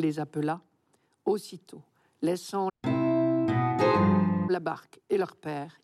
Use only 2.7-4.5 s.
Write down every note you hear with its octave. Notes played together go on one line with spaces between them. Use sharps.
C3 E4
B2 B3
D#4 F#4 G#4 A4 C5
G2 F3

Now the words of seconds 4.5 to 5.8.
la barque et leur père,